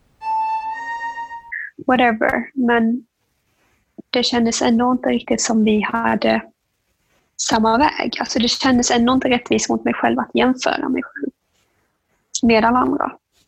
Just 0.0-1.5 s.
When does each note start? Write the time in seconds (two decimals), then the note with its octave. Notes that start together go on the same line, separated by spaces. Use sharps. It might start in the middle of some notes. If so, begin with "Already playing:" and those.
0.20 A5
0.70 A#5